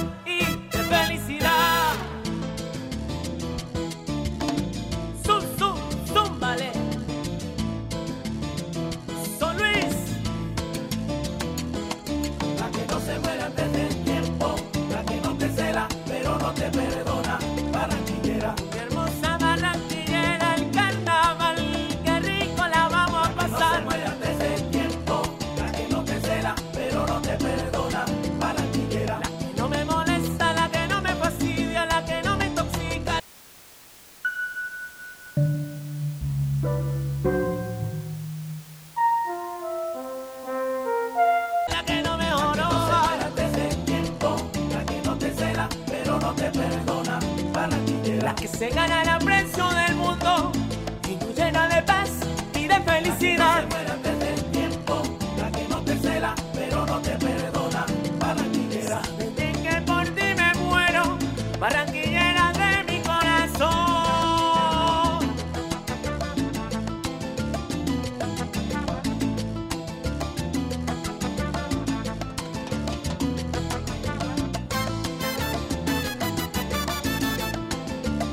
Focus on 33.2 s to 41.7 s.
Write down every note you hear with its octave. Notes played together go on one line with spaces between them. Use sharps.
F#6
D3
C#2
E4 B4 D5
F#3 D4 F#4 C5 C6
A2 F3
D#3
A#5
F4
E5
C4
C4
A#4
F5